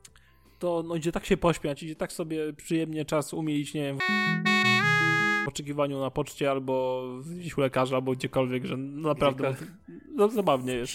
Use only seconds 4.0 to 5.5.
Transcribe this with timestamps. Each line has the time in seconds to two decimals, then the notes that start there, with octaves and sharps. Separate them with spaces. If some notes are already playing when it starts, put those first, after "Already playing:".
Already playing: F#4
4.09 G#3
4.26 E3
4.45 G#3 F#4
4.63 B2 F#4
4.82 D#3 G#4
5.00 E4
5.20 G#3